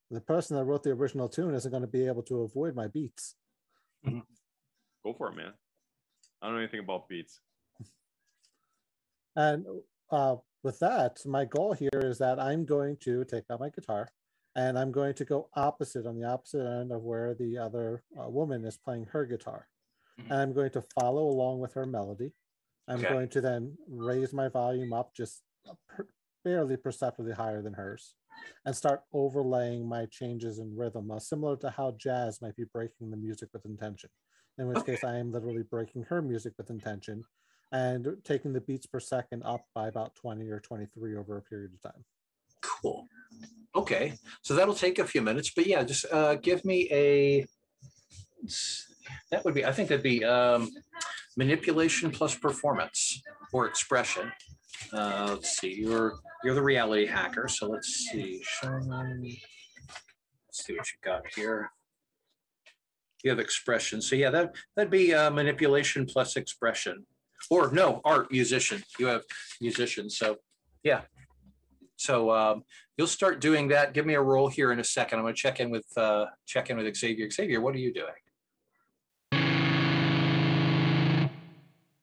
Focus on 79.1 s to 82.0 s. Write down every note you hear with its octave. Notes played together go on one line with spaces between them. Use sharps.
C#3 E3